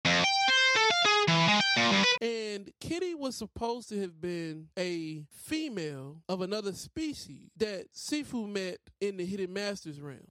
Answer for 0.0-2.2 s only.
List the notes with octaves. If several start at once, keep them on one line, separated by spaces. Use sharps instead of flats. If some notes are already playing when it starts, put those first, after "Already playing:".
F2
G5
C5
A4
F5
G#4
E3
G#3
G5
A#2
G2
B4